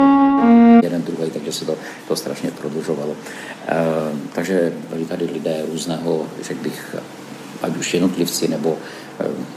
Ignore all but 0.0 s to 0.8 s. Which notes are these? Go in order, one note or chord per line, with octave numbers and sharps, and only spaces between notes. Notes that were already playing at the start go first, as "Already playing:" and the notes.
Already playing: C#4
A#3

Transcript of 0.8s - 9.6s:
jeden, druhý, takže se to, to strašně prodlužovalo. Eh, takže byli tady lidé různého, řekl bych, ať už jednotlivci, nebo eh,